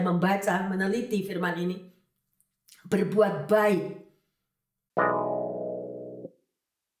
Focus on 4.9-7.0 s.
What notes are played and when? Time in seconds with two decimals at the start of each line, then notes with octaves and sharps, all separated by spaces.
4.97 B1 E3 G#3 D5 D#5